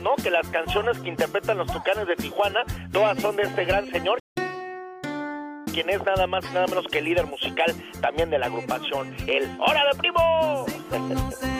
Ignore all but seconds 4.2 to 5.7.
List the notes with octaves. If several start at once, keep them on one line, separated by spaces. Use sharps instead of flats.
F#4
D4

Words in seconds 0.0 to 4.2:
¿no? Que las canciones que interpretan los Tucanes de Tijuana, todas son de este gran señor,